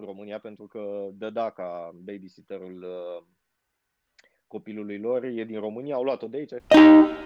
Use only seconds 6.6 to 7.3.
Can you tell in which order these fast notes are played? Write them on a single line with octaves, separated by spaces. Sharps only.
D#5 D#4 G4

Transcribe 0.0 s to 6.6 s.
România pentru că dăda ca babysitterul uh, copilului lor, e din România, au luat-o de aici și